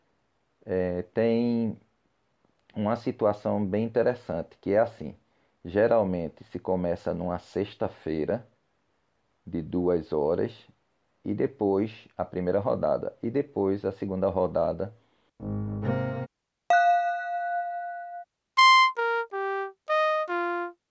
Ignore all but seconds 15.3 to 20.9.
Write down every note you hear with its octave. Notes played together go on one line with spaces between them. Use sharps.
G#1
C3 A#3
F5 F#6
C6
A#4
G4
D#5
F4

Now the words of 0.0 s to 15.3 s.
é, tem uma situação bem interessante que é assim geralmente se começa numa sexta-feira de duas horas e depois a primeira rodada e depois a segunda rodada